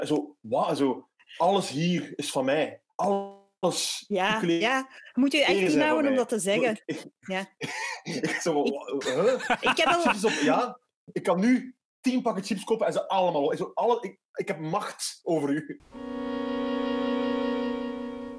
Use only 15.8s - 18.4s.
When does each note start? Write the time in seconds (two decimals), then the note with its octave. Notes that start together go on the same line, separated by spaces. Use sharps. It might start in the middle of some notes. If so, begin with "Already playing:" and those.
15.96 B3 C#4 A#4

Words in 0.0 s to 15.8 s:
Zo, wat? Zo, alles hier is van mij. Alles. Ja, ja, moet u echt inhouden om dat te zeggen. Ik- Ja. ik huh? Ik heb al... Op, ja. Ik kan nu tien pakken chips kopen en ze allemaal... Zo, alle, ik, ik heb macht over u.